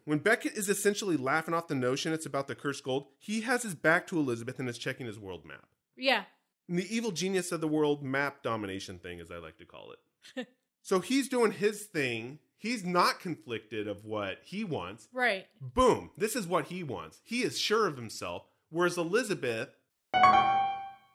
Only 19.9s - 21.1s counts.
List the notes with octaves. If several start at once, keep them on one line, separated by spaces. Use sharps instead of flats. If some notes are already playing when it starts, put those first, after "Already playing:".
F#5
C#6
G5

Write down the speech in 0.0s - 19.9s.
When Beckett is essentially laughing off the notion it's about the cursed gold, he has his back to Elizabeth and is checking his world map. Yeah. And the evil genius of the world map domination thing, as I like to call it. so he's doing his thing. He's not conflicted of what he wants. Right. Boom. This is what he wants. He is sure of himself, whereas Elizabeth